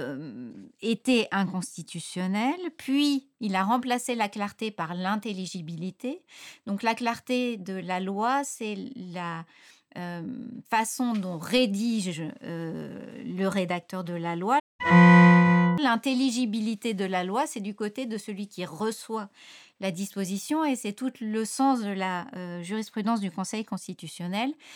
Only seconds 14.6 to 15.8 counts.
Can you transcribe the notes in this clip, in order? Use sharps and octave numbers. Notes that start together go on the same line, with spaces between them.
F3 B4